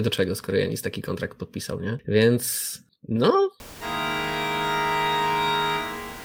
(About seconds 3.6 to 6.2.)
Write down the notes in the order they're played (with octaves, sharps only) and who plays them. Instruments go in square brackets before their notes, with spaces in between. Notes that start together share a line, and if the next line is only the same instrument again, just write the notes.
[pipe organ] D#3 G#3 A#3 E4 A#5 A#6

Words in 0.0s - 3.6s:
do czego, skoro Janis taki kontrakt podpisał, nie? Więc no,